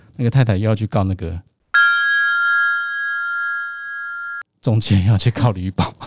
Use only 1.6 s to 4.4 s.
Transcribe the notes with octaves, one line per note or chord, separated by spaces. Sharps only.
F6 G#6